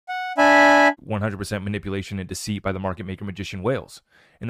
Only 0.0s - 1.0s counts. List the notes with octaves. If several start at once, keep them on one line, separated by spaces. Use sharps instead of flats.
F#5
D4 E5 G#5 B5